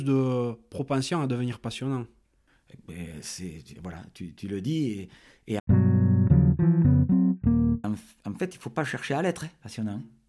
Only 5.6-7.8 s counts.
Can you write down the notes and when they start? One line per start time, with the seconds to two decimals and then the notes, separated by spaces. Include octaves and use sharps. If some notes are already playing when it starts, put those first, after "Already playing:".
5.69 G2 B2 F#3
6.30 D#2 C#3 F3 F#3
6.59 E3 F3
6.84 F2 C#3 B3
7.09 F#3 C4
7.44 D#1 A#3